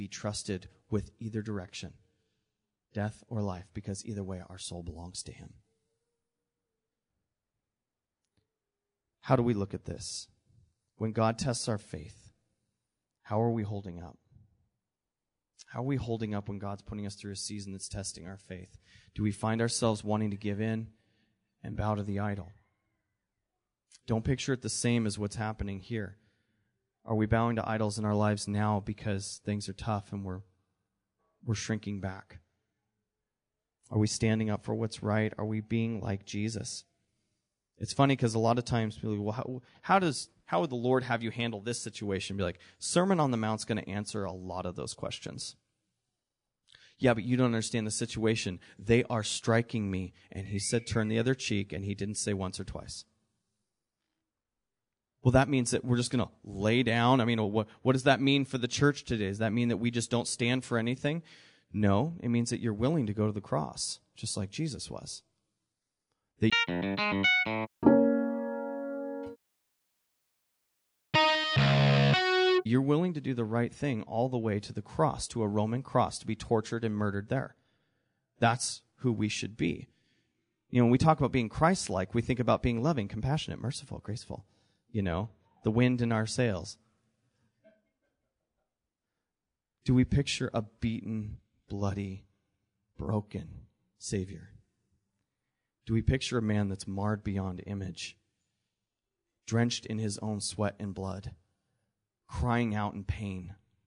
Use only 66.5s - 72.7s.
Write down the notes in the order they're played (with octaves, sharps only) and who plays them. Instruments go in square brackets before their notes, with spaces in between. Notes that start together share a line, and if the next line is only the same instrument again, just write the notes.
[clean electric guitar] A#4
F2
G2
G#3
G2
F#5
A2
[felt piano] A#3 C#4
[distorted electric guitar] D#5 A#5
C#2
F#4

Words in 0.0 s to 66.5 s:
be trusted with either direction death or life, because either way, our soul belongs to Him. How do we look at this? When God tests our faith, how are we holding up? How are we holding up when God's putting us through a season that's testing our faith? Do we find ourselves wanting to give in and bow to the idol? Don't picture it the same as what's happening here. Are we bowing to idols in our lives now because things are tough and we're, we're shrinking back? Are we standing up for what's right? Are we being like Jesus? It's funny because a lot of times people well, how, how, does, how would the Lord have you handle this situation? Be like, Sermon on the Mount's going to answer a lot of those questions. Yeah, but you don't understand the situation. They are striking me. And he said, turn the other cheek. And he didn't say once or twice. Well, that means that we're just going to lay down. I mean, what, what does that mean for the church today? Does that mean that we just don't stand for anything? No, it means that you're willing to go to the cross, just like Jesus was. That